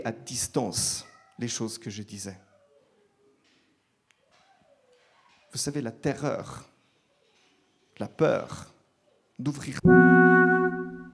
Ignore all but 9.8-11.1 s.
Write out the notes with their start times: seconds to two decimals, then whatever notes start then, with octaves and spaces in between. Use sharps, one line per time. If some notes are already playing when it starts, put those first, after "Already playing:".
9.85 F3 B3 C4 F#4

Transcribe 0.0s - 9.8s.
à distance les choses que je disais. Vous savez, la terreur, la peur d'ouvrir